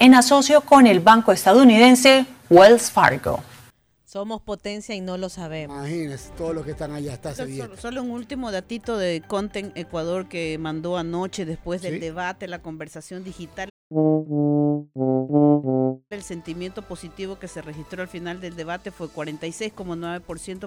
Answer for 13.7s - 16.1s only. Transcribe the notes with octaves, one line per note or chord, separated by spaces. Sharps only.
D#3
D3
C3
D3
C3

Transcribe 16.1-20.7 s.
el sentimiento positivo que se registró al final del debate fue 46,9%